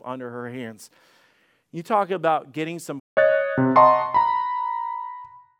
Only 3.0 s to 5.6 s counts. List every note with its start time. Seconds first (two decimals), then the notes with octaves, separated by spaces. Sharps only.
3.17 C#5 D#5 F#6 A6
3.57 C3
3.76 D#5 F#5 A5 A#5 C6 C#6
4.14 A#5 B5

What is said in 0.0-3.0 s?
under her hands. You talk about getting some